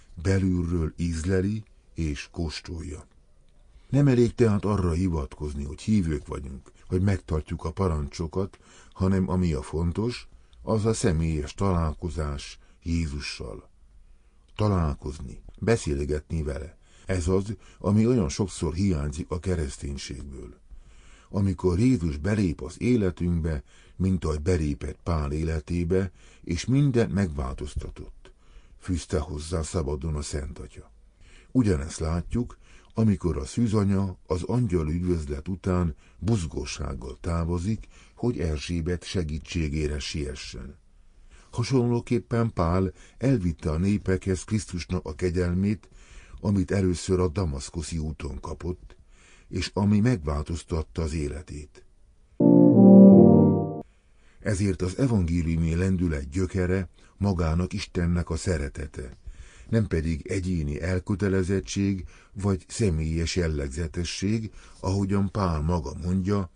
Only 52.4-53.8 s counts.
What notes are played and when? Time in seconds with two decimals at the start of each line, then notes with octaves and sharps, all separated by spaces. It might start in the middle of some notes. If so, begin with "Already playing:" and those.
Already playing: C3 F3 A#3 D4
52.71 A#2 G3 C4
53.12 G2 D#3 A#3 D4 F4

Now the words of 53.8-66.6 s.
Ezért az evangéliumi lendület gyökere magának Istennek a szeretete, nem pedig egyéni elkötelezettség vagy személyes jellegzetesség, ahogyan Pál maga mondja,